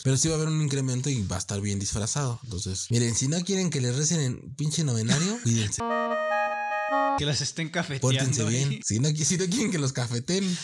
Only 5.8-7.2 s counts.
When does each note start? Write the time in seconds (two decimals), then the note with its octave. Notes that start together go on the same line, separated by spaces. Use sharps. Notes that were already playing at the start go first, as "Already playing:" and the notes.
Already playing: A#3
5.90 D#5
6.10 D#5
6.31 G#5
6.50 G#5
6.71 D#5
6.91 C#4